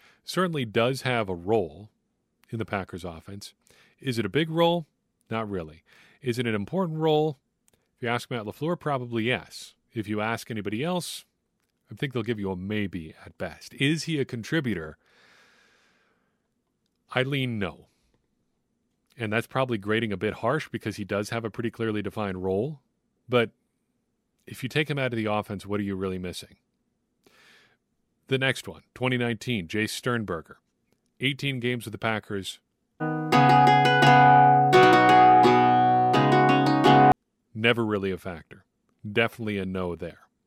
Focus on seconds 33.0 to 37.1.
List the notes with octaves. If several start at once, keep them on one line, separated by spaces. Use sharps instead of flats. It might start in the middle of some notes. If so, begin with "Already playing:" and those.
Already playing: D#3 B3
C#3 B3 G#4
G#4
G#4
B4
C#3 B3 G#4
B2 F#3 B3 F#4
D#4
F#4
G#4
B2 F#3 B3 F#4
C#3 G#3 B3 D#4
F#4
C#4
D#4
C#3 G#3 B3 F#4